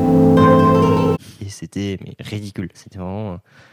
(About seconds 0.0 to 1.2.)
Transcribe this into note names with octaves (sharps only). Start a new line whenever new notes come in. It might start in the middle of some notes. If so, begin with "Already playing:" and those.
Already playing: G2 E3 A3 C4
C5
C5
A4
A#4
A4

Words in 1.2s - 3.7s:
et c'était ridicule. C'était vraiment